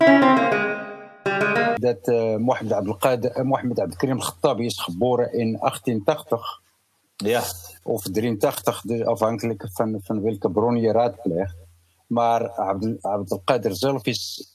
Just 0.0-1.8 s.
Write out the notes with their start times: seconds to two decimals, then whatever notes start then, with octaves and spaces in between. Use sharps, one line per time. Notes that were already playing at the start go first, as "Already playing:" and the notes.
0.01 E4
0.07 C#4
0.22 C4
0.37 A#3
0.52 G#3
1.26 G3
1.41 G#3
1.55 A#3